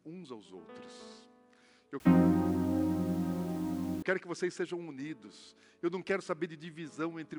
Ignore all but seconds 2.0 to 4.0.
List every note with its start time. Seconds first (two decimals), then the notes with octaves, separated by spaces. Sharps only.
2.05 F#2 F3 F#3 C4 D#4